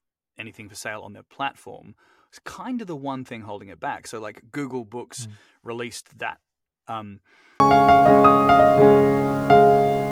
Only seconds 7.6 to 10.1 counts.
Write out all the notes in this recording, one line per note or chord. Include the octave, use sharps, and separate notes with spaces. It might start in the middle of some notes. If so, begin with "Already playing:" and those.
Already playing: C#3 G#3 C#4 G#5 C#6
F5
F5
C#3 G#3 C#4 D#5
D#6
F5
D#5
C#3 G#3 C#4
C#3 G#3 F5